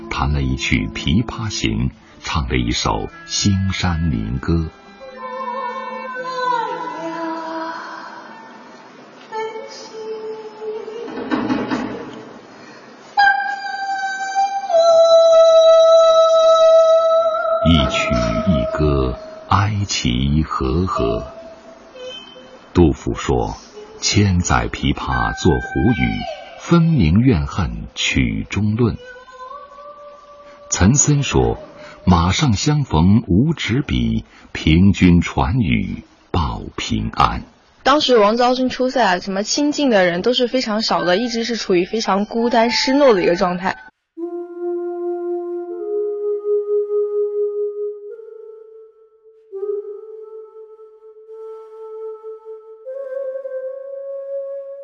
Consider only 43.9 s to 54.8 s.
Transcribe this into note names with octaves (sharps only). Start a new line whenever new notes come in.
E4
F4
A4
G#4
A#4
A4
G4
G#4
A4
A4
C5
C#5
C5
C#5
C5
C#5
C5
C#5